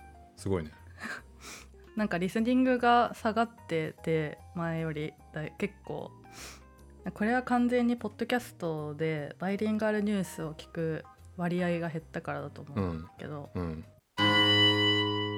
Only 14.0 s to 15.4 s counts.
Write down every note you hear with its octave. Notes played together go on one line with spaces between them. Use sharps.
G#2 B5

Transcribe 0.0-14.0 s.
すごいね。なんかリスニングが下がってて前より結構これは完全にポッドキャストでバイリンガルニュースを聞く割合が減ったからだと思うんだけど、うん。